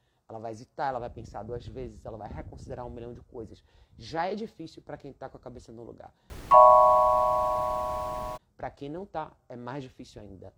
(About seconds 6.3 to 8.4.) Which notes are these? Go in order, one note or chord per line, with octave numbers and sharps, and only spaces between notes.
D#5 E5 F#5 A5 B5 C#6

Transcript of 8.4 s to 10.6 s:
Para quem não está, é mais difícil ainda.